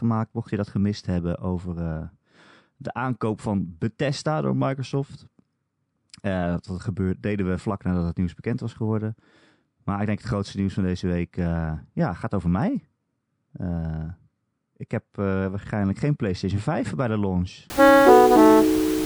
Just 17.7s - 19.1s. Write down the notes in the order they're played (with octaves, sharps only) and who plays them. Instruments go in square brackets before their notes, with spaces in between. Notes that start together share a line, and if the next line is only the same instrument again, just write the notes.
[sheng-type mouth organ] C#4 [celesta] D#4
[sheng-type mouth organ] B3 [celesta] F#4 A4
[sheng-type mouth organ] B3
[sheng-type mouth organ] A3 [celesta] D#4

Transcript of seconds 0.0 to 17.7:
gemaakt, mocht je dat gemist hebben, over uh, de aankoop van Bethesda door Microsoft. dat gebeurde, deden we vlak nadat het nieuws bekend was geworden. Maar ik denk het grootste nieuws van deze week ja, gaat over mij. ik heb waarschijnlijk geen PlayStation 5 bij de launch,